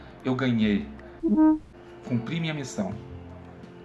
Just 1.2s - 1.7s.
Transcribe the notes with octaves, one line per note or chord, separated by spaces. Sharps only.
E4
G#3
D#4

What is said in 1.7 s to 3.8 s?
cumpri minha missão.